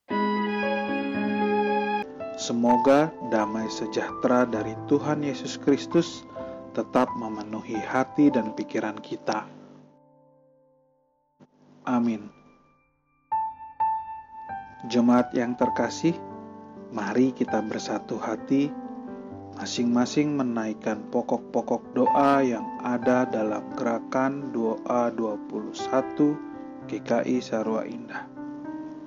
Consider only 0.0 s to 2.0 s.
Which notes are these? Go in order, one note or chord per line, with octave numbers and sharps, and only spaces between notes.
G#3 B5
G#4
G#5
C#5
C#4 G#5
G#3
G#4
C#5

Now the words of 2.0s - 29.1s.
Semoga damai sejahtera dari Tuhan Yesus Kristus tetap memenuhi hati dan pikiran kita. Amin. Jemaat yang terkasih, mari kita bersatu hati masing-masing menaikkan pokok-pokok doa yang ada dalam gerakan doa 21 GKI Sarwa Indah.